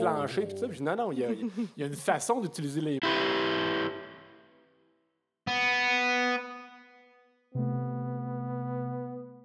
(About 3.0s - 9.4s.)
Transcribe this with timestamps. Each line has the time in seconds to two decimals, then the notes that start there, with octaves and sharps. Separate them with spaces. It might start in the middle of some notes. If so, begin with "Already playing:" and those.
3.03 E4 G4 B4
5.47 B3
7.55 C3 A3 B3